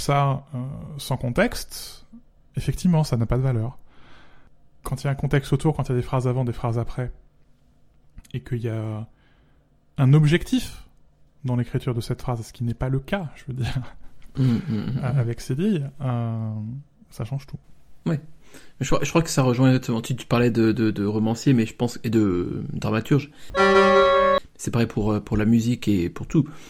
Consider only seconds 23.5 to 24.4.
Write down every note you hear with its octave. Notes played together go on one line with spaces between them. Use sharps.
G3 C#5
G3
G3
G3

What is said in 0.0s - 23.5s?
ça euh, sans contexte, effectivement, ça n'a pas de valeur. Quand il y a un contexte autour, quand il y a des phrases avant, des phrases après, et qu'il y a un objectif dans l'écriture de cette phrase, ce qui n'est pas le cas, je veux dire, mmh, mmh, mmh. avec Cédille, euh, ça change tout. Oui. Je crois, je crois que ça rejoint exactement. Tu, tu parlais de, de, de, romancier, mais je pense et de dramaturge.